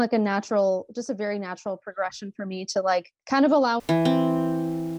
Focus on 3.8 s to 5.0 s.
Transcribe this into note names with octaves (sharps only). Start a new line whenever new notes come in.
E3
C4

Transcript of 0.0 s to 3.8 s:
like a natural, just a very natural progression for me to like kind of allow